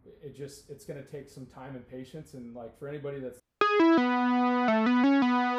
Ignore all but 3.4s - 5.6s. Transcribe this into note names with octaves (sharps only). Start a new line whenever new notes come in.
G#4
E4
B3
A3
B3
C#4
B3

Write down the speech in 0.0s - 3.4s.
It just it's going to take some time and patience, and like for anybody that's